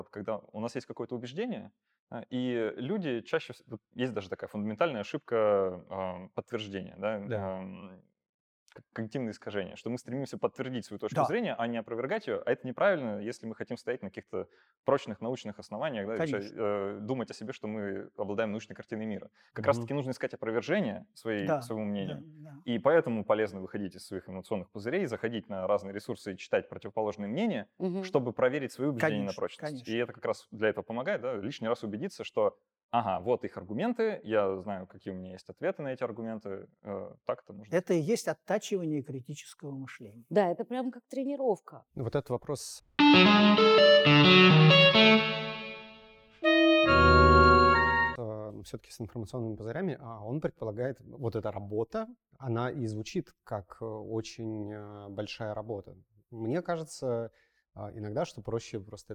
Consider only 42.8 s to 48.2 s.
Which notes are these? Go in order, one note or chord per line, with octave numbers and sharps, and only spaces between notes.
D4
F#3
G#3
A4
D5
D3
F#3
D#3
C#5
A3
E4 D#5
D#2 B2 C#5 F6
A#5